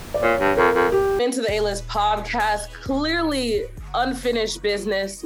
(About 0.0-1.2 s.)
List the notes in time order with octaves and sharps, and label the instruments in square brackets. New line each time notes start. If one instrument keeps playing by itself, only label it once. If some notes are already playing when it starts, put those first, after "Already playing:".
[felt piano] D5
[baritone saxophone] A#2 [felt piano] C#5
[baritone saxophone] G2
[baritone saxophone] F2 [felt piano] A#4
[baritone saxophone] F2
[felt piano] G4